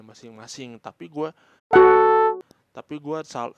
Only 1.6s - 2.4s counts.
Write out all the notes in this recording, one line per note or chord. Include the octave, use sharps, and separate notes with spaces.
F#4 A4 F#5